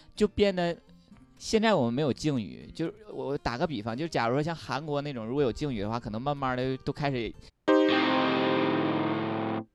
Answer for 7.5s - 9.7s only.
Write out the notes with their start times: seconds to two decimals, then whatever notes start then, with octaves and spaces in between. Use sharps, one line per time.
7.68 D#4 G4 C5
7.90 A2 C4